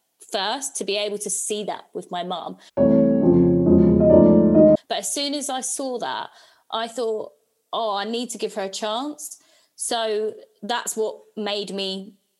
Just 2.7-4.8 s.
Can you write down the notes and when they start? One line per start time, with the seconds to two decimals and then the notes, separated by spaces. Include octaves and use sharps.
2.77 C2 C3 E3 A3 C#5
3.21 F2 C#3 F3
3.66 E1 E2 C#3 F3 G#3
4.00 D#5
4.10 G#2 F3 A3 C#4 D5
4.54 D#3 G#3 D#5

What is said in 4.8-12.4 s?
But as soon as I saw that, I thought, oh, I need to give her a chance. So that's what made me